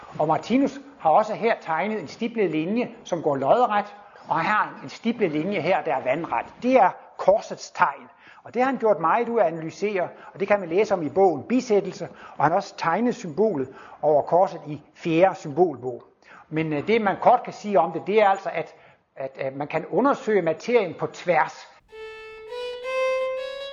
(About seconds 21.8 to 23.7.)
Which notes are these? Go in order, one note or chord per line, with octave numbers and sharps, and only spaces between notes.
A4
B4
C5
C#5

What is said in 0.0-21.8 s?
Og Martinus har også her tegnet en stiplet linje, som går lodret, og her har en stiplet linje her, der er vandret. Det er korsets tegn. Og det har han gjort meget ud af at analysere, og det kan man læse om i bogen Bisættelse, og han har også tegnet symbolet over korset i fjerde symbolbog. Men øh, det man kort kan sige om det, det er altså, at at, at man kan undersøge materien på tværs.